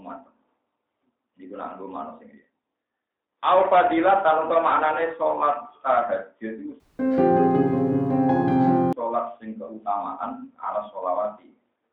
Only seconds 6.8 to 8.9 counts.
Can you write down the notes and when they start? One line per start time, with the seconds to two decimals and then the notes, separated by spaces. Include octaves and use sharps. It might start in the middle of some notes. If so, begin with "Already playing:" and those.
6.99 C4 C5
7.18 F3 G4
7.36 C4 G#4
7.55 C#3 G#4
7.73 C4
7.92 C#3
8.10 C4 G5
8.29 F3 G#5
8.47 C3 G5
8.67 F3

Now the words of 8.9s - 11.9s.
sholat sing keutamaan ala sholawati